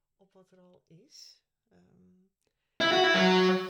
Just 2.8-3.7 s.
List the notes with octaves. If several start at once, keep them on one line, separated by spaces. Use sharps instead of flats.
E4
F#4
E4
F#3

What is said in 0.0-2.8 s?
op wat er al is. Um,